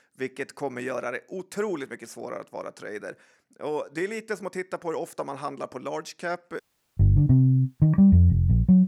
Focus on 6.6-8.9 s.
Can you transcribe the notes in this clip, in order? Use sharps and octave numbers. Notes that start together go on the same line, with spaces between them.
G1
D3
C3
D#3
G3
F2
F1
A#1
F#3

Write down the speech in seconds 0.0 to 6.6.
vilket kommer göra det otroligt mycket svårare att vara trader. Och det är lite som att titta på hur ofta man handlar på large cap